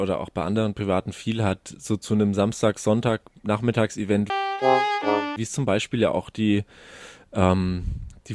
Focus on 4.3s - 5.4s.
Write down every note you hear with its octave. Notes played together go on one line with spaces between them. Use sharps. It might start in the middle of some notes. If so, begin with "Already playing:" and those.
Already playing: G4
C3 G#4
G#2 D4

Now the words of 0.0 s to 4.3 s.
oder auch bei anderen Privaten viel hat, so zu einem Samstag, Sonntag, Nachmittagsevent,